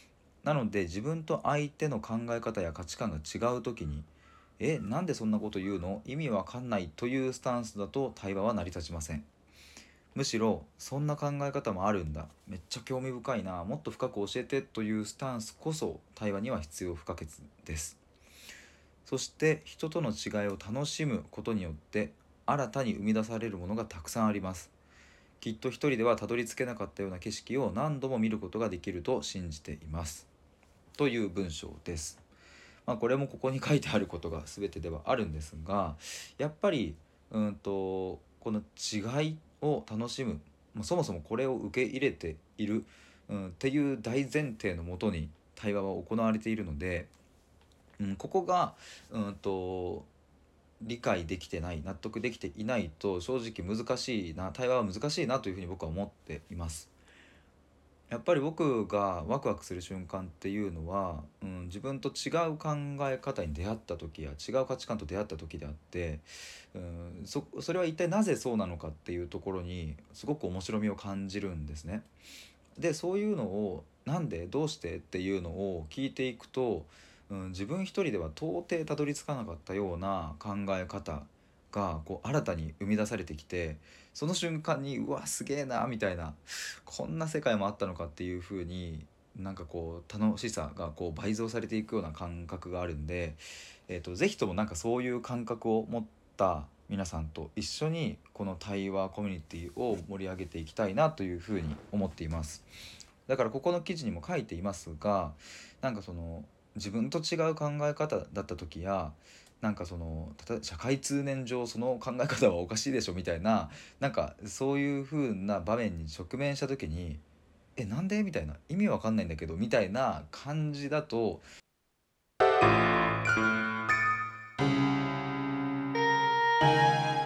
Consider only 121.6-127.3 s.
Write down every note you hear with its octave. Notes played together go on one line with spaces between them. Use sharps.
G4 A4 C5 D#5 E5 F#5
A1 A2 F4 D6 D#7
F6 F#6 D7
A2
D#6 A6 C#7 D7
C2 C#3
A#4
C#2 D#3 G#5 F#7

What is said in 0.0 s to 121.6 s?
なので自分と相手の考え方や価値観が違う時にえなんでそんなこと言うの？意味わかんないというスタンスだと対話は成り立ちません。むしろそんな考え方もあるんだ。めっちゃ興味深いな。もっと深く教えてというスタンスこそ対話には必要不可欠です。そして人との違いを楽しむことによって新たに生み出されるものがたくさんあります。きっと一人ではたどり着けなかったような景色を何度も見ることができると信じています。という文章です。まあ、これもここに書いてあることが全てではあるんですがやっぱりうんとこの違いを楽しむそもそもこれを受け入れている、うん、っていう大前提のもとに対話は行われているので、うん、ここがうんと理解できてない納得できていないと正直難しいな対話は難しいなというふうに僕は思っています。やっぱり僕がワクワクする瞬間っていうのは、うん、自分と違う考え方に出会った時や違う価値観と出会った時であって、うん、そそれは一体なぜそうなのかっていうところにすごく面白みを感じるんですね。でそういうのをなんでどうしてっていうのを聞いていくと、うん、自分一人では到底たどり着かなかったような考え方がこう新たに生み出されてきてその瞬間にうわすげえなみたいなこんな世界もあったのかっていう風になんかこう楽しさがこう倍増されていくような感覚があるんで、えーと、是非ともなんかそういう感覚を持った皆さんと一緒にこの対話コミュニティを盛り上げていきたいなというふうに思っています。だからここの記事にも書いていますがなんかその自分と違う考え方だった時やなんかその社会通念上その考え方はおかしいでしょみたいななんかそういう風な場面に直面した時に「えなんで?」みたいな意味わかんないんだけどみたいな感じだと